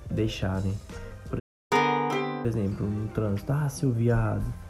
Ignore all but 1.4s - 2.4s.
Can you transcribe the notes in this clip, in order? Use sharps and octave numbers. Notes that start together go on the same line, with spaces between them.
D3 B3 G#4 A#4
C4 G4